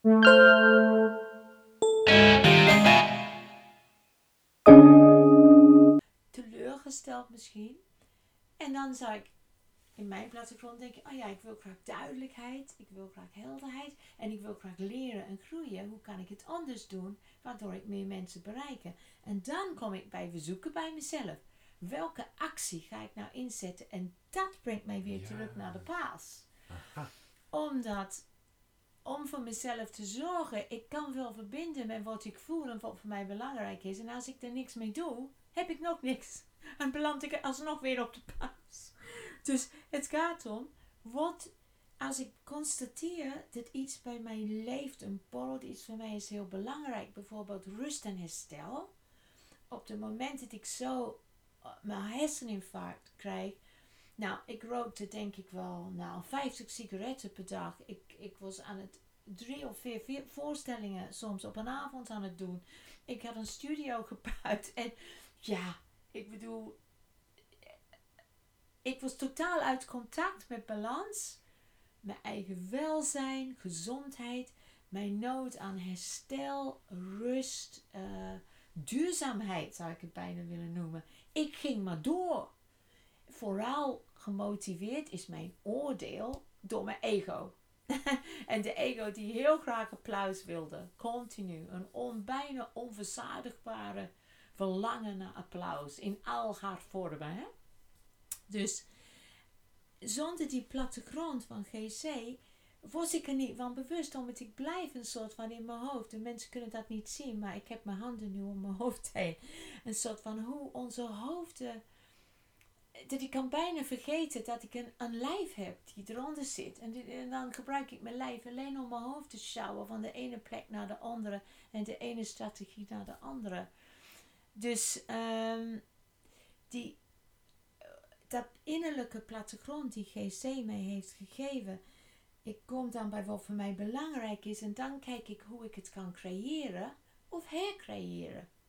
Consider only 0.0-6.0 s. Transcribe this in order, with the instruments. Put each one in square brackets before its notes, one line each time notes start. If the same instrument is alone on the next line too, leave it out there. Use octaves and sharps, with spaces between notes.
[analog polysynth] A3
[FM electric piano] C5 F6 G6
A4
[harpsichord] D2 G#2 [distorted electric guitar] C#4 E4
[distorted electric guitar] C3 [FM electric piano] D#3 [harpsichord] G3 F4
[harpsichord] G#3 D4 D#5 [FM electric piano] C7
[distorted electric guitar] B2 [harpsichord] F4 [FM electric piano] E5 G#5
[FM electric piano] D3 C#4 D4 G#4 D#5 D#6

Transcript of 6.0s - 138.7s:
Teleurgesteld misschien. En dan zou ik in mijn plattegrond denken, oh ja, ik wil graag duidelijkheid, ik wil graag helderheid en ik wil graag leren en groeien. Hoe kan ik het anders doen, waardoor ik meer mensen bereiken? En dan kom ik bij verzoeken bij mezelf. Welke actie ga ik nou inzetten? En dat brengt mij weer Ja. terug naar de paas. Aha. Omdat, om voor mezelf te zorgen, ik kan wel verbinden met wat ik voel en wat voor mij belangrijk is. En als ik er niks mee doe, heb ik nog niks. En beland ik alsnog weer op de paas. Dus het gaat om, wat als ik constateer dat iets bij mij leeft, een borrelt, iets voor mij is heel belangrijk, bijvoorbeeld rust en herstel. Op het moment dat ik zo uh, mijn herseninfarct krijg, nou, ik rookte denk ik wel, nou, 50 sigaretten per dag. Ik, ik was aan het drie of vier, vier voorstellingen soms op een avond aan het doen. Ik had een studio gebouwd en ja, ik bedoel, ik was totaal uit contact met balans, mijn eigen welzijn, gezondheid, mijn nood aan herstel, rust, eh, duurzaamheid zou ik het bijna willen noemen. Ik ging maar door. Vooral gemotiveerd is mijn oordeel door mijn ego. en de ego die heel graag applaus wilde, continu. Een on, bijna onverzadigbare verlangen naar applaus in al haar vormen. Hè? Dus zonder die plattegrond van GC was ik er niet van bewust, omdat ik blijf een soort van in mijn hoofd. De mensen kunnen dat niet zien, maar ik heb mijn handen nu om mijn hoofd heen. Een soort van hoe onze hoofden. Dat ik kan bijna vergeten dat ik een, een lijf heb die eronder zit. En, en dan gebruik ik mijn lijf alleen om mijn hoofd te sjouwen van de ene plek naar de andere en de ene strategie naar de andere. Dus ehm, die, dat innerlijke plattegrond die GC mij heeft gegeven, ik kom dan bij wat voor mij belangrijk is en dan kijk ik hoe ik het kan creëren of hercreëren.